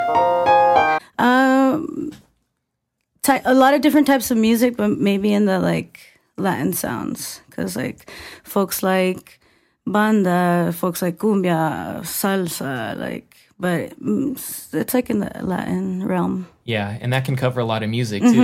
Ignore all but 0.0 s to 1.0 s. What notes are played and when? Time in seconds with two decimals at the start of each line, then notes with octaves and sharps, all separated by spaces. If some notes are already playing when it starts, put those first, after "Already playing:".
Already playing: F5
0.08 D#3
0.15 F3 A#5
0.46 F3 G#5
0.76 D#3 G5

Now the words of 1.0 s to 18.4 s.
um, ty- a lot of different types of music, but maybe in the like Latin sounds, because like folks like banda, folks like cumbia, salsa, like, but mm, it's- like in the Latin realm. Yeah, and that can cover a lot of music too.